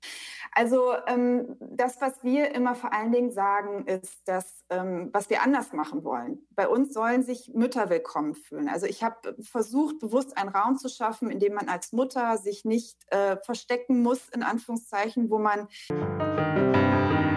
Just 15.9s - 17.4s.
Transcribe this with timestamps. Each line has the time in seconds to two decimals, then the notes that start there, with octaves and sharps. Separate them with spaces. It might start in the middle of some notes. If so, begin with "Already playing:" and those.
Already playing: D3 F3
16.01 G2
16.20 D#4
16.38 D#3
16.56 C3 G3
16.74 G2
16.92 F2
17.11 D#3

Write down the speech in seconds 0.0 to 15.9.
Also ähm, das, was wir immer vor allen Dingen sagen, ist, dass ähm, was wir anders machen wollen. Bei uns sollen sich Mütter willkommen fühlen. Also ich habe versucht, bewusst einen Raum zu schaffen, in dem man als Mutter sich nicht äh, verstecken muss, in Anführungszeichen, wo man